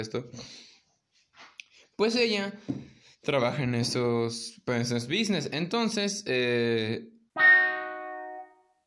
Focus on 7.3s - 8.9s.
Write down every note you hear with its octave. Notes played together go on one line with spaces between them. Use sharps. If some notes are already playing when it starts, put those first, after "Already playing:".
D#4 F#4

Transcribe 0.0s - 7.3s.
esto. Pues ella trabaja en esos, pues, business. Entonces, eh,